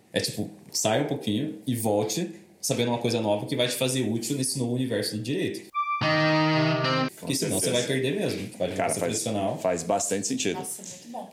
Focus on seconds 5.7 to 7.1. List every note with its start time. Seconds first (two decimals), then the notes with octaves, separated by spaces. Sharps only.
5.74 D6
6.02 D#3 D#5
6.55 C3
6.84 C4